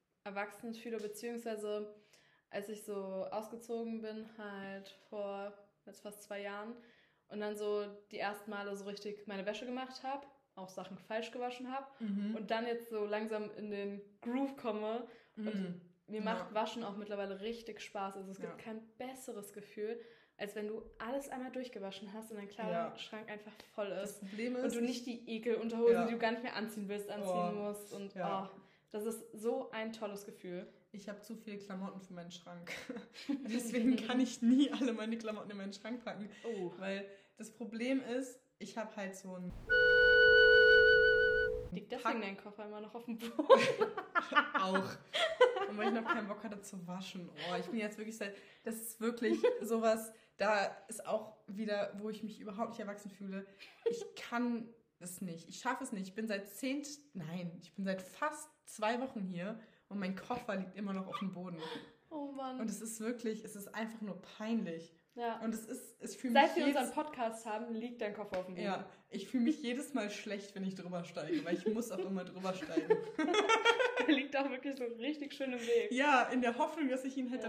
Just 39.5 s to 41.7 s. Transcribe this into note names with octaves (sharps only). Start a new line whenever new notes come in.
A4 B4 F#6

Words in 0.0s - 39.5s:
erwachsen fühle, beziehungsweise als ich so ausgezogen bin, halt vor jetzt fast zwei Jahren, und dann so die ersten Male so richtig meine Wäsche gemacht habe, auch Sachen falsch gewaschen habe mhm. und dann jetzt so langsam in den Groove komme und mhm. mir macht ja. Waschen auch mittlerweile richtig Spaß. Also es gibt ja. kein besseres Gefühl, als wenn du alles einmal durchgewaschen hast und dein Kleiderschrank ja. einfach voll ist. Das Problem ist, und du nicht die Ekelunterhosen, die du gar nicht mehr anziehen willst, anziehen oh. musst und oh, das ist so ein tolles Gefühl. Ich habe zu viele Klamotten für meinen Schrank. Deswegen kann ich nie alle meine Klamotten in meinen Schrank packen. Oh. Weil das Problem ist, ich habe halt so ein.